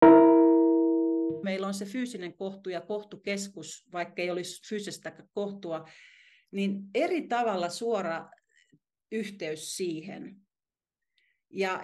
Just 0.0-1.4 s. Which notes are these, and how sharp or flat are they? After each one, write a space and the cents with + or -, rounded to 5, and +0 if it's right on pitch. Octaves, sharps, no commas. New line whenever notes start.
E4 +0 A#4 +5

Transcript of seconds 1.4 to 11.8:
meillä on se fyysinen kohtu ja kohtukeskus, vaikka ei olisi fyysistä kohtua, niin eri tavalla suora yhteys siihen. Ja,